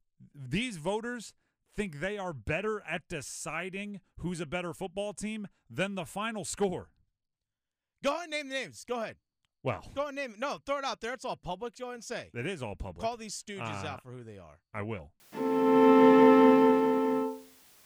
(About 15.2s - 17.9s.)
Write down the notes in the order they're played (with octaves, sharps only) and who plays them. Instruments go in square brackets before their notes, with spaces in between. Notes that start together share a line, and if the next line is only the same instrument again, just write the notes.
[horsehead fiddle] C4 A4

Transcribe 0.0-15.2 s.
These voters think they are better at deciding who's a better football team than the final score. Go ahead and name the names. Go ahead. Well, Go ahead and name it. No, throw it out there. It's all public. Go ahead and say. it is all public. Call these stooges Uh, out for who they are. I will.